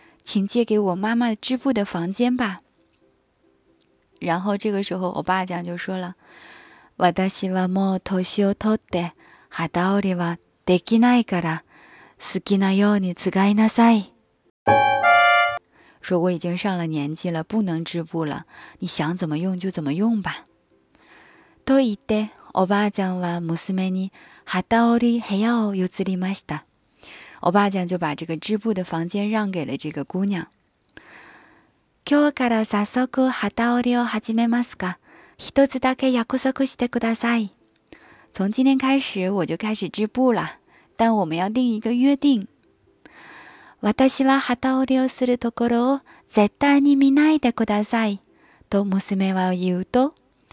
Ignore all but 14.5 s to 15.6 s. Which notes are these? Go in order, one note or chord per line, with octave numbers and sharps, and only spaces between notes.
C#5 G5 G#5
D5 F5